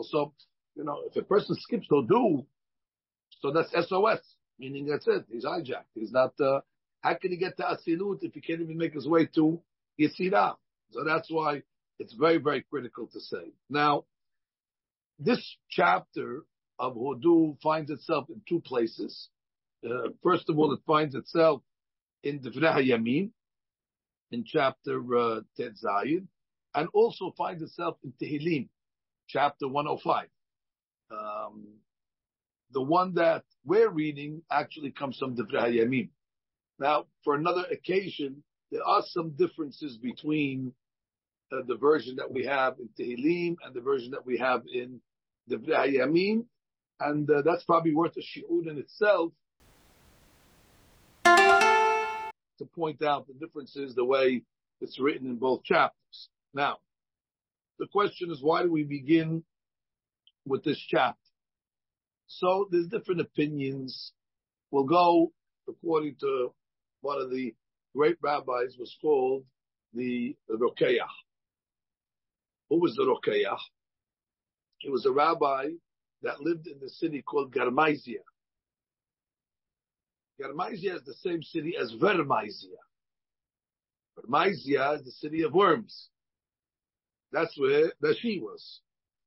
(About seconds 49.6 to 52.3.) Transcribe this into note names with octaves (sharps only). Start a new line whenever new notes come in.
F4
G4
F5
A4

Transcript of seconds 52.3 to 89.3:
to point out the differences the way it's written in both chapters. Now, the question is why do we begin with this chapter? So there's different opinions. We'll go according to one of the great rabbis was called the, the Rokeach. Who was the Rokeach? He was a rabbi that lived in the city called Garmaisia. Garmaisia is the same city as Vermaizia. Vermaisia is the city of worms. That's where she was.